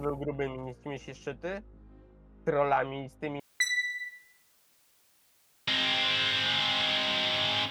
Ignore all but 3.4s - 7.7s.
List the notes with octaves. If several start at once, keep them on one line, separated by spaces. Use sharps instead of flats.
B6
G#3 C4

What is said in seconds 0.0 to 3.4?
był grubymi nićmi szczyty? Trollami i z tymi